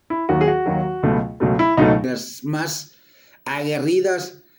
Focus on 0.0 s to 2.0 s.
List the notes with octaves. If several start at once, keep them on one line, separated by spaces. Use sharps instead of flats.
E4
D#2 D#3 F#3 F#4
G#4
F#4
D#2 D#3 F#3
C#2 B2 F#3 A3
C#2 B2 F#3 A3
E4
C#2 B2 F#3 A3 D#4